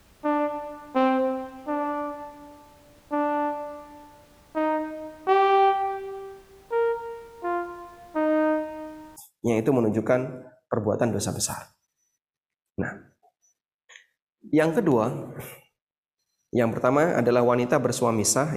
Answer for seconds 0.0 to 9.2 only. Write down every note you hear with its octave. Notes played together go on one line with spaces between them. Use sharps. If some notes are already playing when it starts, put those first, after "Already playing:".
D4
C4
D4
D4
D#4
G4
A#4
F4
D#4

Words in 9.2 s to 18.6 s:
Yang itu menunjukkan perbuatan dosa besar. Nah, yang kedua, yang pertama adalah wanita bersuami sah.